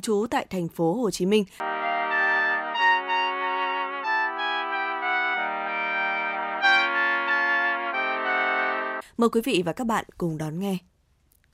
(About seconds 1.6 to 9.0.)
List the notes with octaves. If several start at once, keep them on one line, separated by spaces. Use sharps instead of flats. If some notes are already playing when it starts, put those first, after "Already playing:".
Already playing: G3 A#3 D#4 G4
F5
A5
G#3 C#4 F#4 A#5
A#5
A#5
B3 E4 G4 A5
G#5
G5
F#5
G3 A#3 D#4
G5
A#3 C#4 F4 G5
A5
A5
A3 C4 D#4 G4 G5
F#5